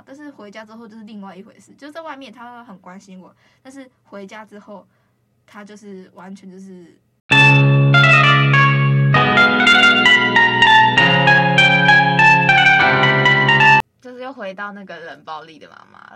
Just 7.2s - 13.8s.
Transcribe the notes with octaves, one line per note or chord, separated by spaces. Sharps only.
C#2 C#3 A5
F5
E5
D#5
D5
C#5
B1 B2 G#3 B3 D#5
F5
F#5
F5
F#5
F5
B5
A#5
A#5
A5
D2 C#3 F3 A#5
G#5
G5
G#5
A5
G5
F#5
G5
C#2 C3 D#3 G3 F#5
B5
B5
A#5
A5